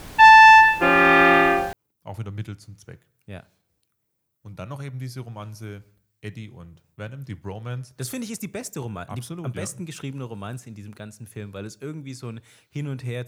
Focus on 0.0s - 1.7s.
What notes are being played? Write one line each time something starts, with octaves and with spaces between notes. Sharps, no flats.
A5
F3 C#4 F4 G4